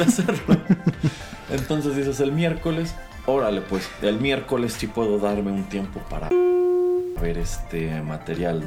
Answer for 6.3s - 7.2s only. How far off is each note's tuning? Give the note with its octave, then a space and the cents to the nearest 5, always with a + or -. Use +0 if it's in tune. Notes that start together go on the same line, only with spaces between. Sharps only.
F4 +45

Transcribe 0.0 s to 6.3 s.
de hacerlo. Entonces dices el miércoles, órale, pues el miércoles sí puedo darme un tiempo para